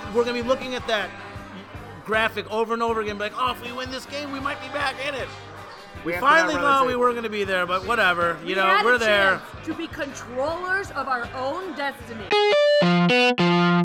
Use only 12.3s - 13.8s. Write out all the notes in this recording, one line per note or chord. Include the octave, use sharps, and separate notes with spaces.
G#4
D5
F3
B3
F3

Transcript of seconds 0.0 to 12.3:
We're gonna be looking at that graphic over and over again, be like, "Oh, if we win this game, we might be back in it." We have to Finally not run the thought we table. were gonna be there, but whatever. You We know, had we're a there, to be controllers of our own destiny.